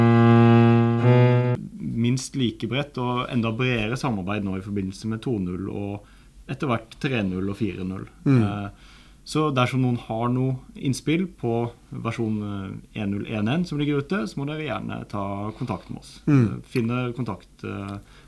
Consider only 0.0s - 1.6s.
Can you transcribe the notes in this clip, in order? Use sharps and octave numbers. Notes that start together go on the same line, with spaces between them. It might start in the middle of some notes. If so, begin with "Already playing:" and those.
Already playing: A#2
B2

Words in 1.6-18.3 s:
minst like bredt og enda bredere samarbeid nå i forbindelse med 2.0 og etter hvert 3.0 og 4.0. Mm. Eh, så dersom noen har noe innspill på versjon eh, 1.0.1.1 som ligger ute, så må dere gjerne ta kontakt med oss. Mm. Eh, Finne kontakt eh,